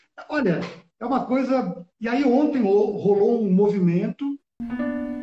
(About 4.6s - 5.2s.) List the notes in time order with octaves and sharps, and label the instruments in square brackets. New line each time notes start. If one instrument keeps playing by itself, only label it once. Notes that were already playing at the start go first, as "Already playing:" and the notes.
Already playing: [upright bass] A#3
[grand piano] B3
D4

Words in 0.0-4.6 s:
Olha, é uma coisa. E aí ontem rolou um movimento